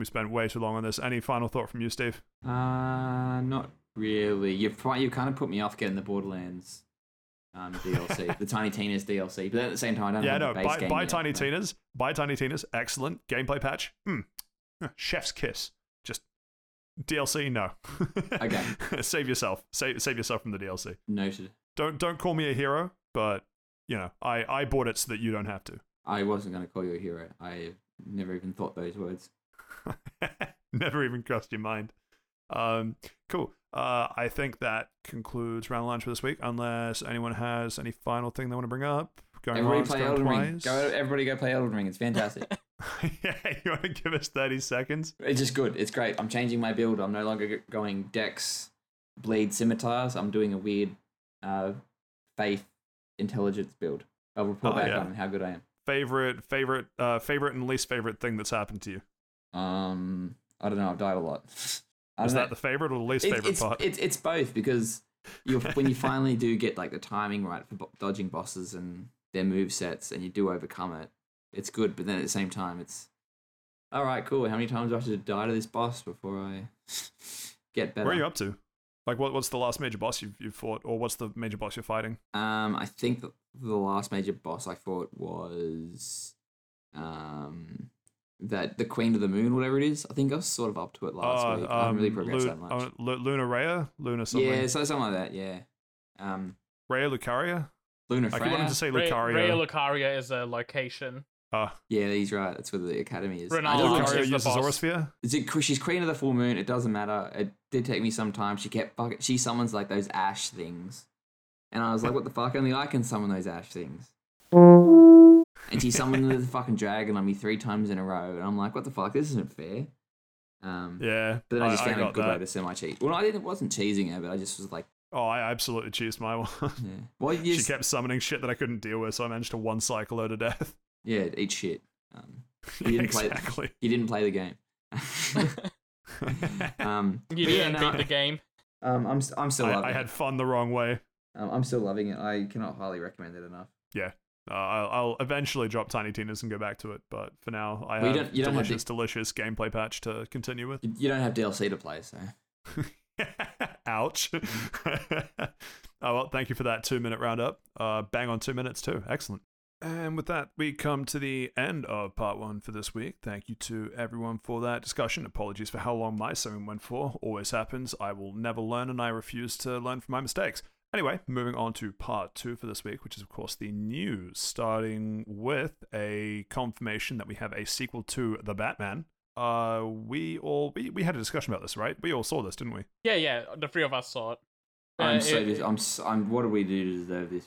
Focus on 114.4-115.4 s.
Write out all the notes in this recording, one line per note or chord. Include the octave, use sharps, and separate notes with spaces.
F3
E4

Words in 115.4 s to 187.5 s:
And she summoned the fucking dragon on me three times in a row, and I'm like, "What the fuck? This isn't fair." Um, Yeah. but then I just I found a got good way to semi cheat. Well, I didn't. wasn't cheesing her, but I just was like, Oh, I absolutely cheesed my one. yeah. Well, you she just, kept summoning shit that I couldn't deal with, so I managed to one cycle her to death. yeah, eat shit. Um, you didn't play. exactly. You didn't play the game. um, You didn't no, beat the game. um, I'm I'm still loving I, I had fun the wrong way. Um, I'm still loving it. I cannot highly recommend it enough. Uh, I'll, I'll eventually drop Tiny Tina's and go back to it, but for now, I Well, you have don't- you don't have delicious, delicious gameplay patch to continue with. You, you don't have DLC to play, so Ouch. oh, well, thank you for that two minute roundup. Uh, bang on two minutes, too. Excellent. And with that, we come to the end of part one for this week. Thank you to everyone for that discussion. Apologies for how long my segment went for. Always happens. I will never learn, and I refuse to learn from my mistakes. Anyway, moving on to part two for this week, which is, of course, the news, starting with a confirmation that we have a sequel to The Batman. Uh, we all we, we had a discussion about this, right? We all saw this, didn't we? Yeah, yeah. The three of us saw it. Uh, I'm so it, dis- I'm, s- I'm what do we do to deserve this,